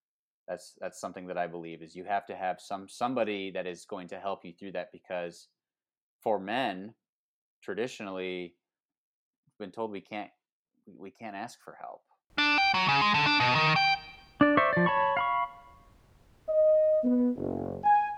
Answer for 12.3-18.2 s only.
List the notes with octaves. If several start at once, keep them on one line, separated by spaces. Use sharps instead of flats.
D4
G5
F#3
C#3
G#3
D3
D4
B2
D#3
G5
D4 D5
C5 D5 E5 C#6
F3 D5
C#5 A5 B5 C#6
F5 B5 C#6
D#5
B3
F#1
G#5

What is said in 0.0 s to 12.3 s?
that's that's something that i believe is you have to have some somebody that is going to help you through that because for men traditionally been told we can't we can't ask for help